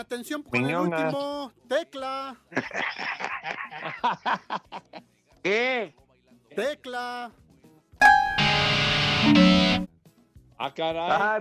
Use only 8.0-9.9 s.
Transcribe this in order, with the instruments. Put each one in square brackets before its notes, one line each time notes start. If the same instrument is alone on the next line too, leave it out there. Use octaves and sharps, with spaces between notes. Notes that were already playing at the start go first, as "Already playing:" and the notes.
[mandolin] G5 G#5
[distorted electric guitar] D3 G#3
[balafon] A3 D4
[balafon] F#3 C#5 [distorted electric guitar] B3 E5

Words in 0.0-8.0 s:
atención con Miñonga. el último. Tecla. ¿Qué? Tecla.